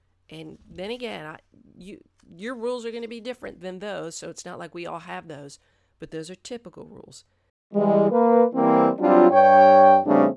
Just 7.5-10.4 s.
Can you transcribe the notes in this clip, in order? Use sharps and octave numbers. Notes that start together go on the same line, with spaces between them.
E3 G3 G#3
A#3 B4
E3 G3 A#3 C4
F#3 G3 C4 D4 F4
G2 C#5 G5
E2 C#3 G3 A3 C4 D4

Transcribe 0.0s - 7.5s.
And then again, I, you your rules are going to be different than those, so it's not like we all have those, but those are typical rules.